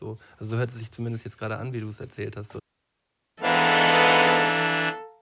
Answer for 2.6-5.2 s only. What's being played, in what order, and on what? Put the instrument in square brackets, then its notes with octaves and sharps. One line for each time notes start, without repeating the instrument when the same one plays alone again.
[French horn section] G#2 B3 [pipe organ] E3 D4 [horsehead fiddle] A4 [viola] F5 A#5